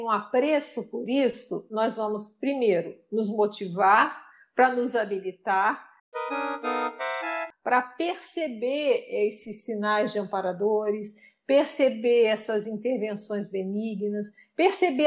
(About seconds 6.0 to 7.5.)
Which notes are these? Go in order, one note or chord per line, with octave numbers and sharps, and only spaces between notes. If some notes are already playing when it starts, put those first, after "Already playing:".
A#4 B4 D#5
C#4 D4 A#4 G#5 D#6
B3 D#4 A4 A#4 F5 D#6
C5 E5 F#5 A#5 D6
E4 E5 F5 G#5 A5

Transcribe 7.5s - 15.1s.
para perceber esses sinais de amparadores, perceber essas intervenções benignas, perceber